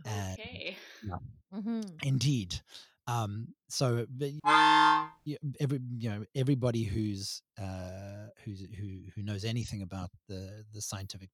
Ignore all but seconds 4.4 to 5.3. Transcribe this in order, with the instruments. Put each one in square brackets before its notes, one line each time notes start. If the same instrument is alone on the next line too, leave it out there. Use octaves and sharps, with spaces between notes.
[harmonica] D#3 A5 C6